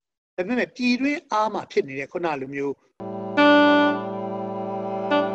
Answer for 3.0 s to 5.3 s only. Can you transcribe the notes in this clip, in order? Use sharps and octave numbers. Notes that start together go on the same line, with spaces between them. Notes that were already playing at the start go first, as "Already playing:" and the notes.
Already playing: A2 G3
D4
D4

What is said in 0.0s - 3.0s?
ဒါပေမဲ့ပြည်တွင်းအားမှာဖြစ်နေတဲ့ခုနလိုမျိုး